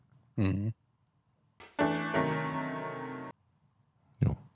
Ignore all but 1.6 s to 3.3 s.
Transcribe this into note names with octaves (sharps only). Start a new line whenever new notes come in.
E3 A3 D4
C3 D#3 F#3 A3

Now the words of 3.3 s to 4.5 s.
Ja.